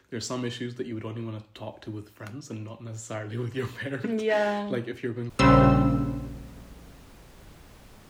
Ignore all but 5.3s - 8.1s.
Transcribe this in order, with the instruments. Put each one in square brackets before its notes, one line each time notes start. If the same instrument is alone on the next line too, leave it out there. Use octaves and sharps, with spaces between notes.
[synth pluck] A#1 C#3 G3 C5 E6